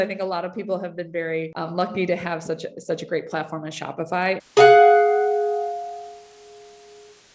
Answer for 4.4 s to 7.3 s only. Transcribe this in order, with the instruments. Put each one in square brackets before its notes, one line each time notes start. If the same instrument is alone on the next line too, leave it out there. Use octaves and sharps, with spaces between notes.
[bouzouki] G#4 F5 F#5